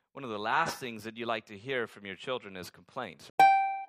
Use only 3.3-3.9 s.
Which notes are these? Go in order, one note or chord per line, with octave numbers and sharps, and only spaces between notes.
G5